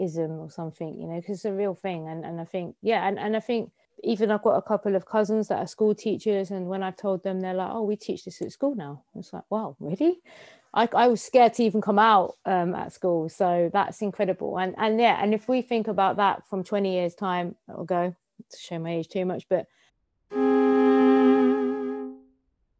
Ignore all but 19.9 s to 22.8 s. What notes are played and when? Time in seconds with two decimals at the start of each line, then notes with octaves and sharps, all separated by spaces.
20.33 C4 G#4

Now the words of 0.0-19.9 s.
or something, you know, because it's a real thing. And and I think yeah, and, and I think even I've got a couple of cousins that are school teachers, and when I've told them, they're like, "Oh, we teach this at school now." It's like, "Wow, really?" I, I was scared to even come out um, at school, so that's incredible. And and yeah, and if we think about that from twenty years time ago, to show my age too much, but